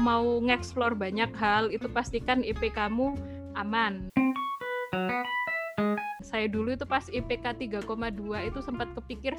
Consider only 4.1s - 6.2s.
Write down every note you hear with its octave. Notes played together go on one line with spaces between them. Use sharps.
C4
C#6
B4
F#3
B3
B5
E5
G#3
G#5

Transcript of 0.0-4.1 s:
mau ngeksplor banyak hal itu pastikan IPK kamu aman.